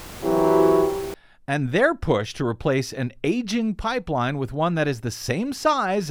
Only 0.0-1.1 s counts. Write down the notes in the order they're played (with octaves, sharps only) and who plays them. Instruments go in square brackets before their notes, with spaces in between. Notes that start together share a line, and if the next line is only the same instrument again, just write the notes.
[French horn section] E3 F#3 C4 E4 F#4 G4